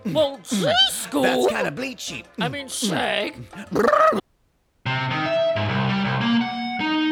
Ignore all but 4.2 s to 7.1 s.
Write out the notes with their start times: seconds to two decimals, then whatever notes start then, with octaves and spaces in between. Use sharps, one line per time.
4.86 C3
5.11 D#3
5.26 E5
5.56 G#2
5.69 C2
5.89 G3
6.04 C2
6.21 A#3
6.41 F#5
6.80 D#4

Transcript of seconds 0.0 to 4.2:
Mm. Well, school. That's kind of bleachy. I mean, shag.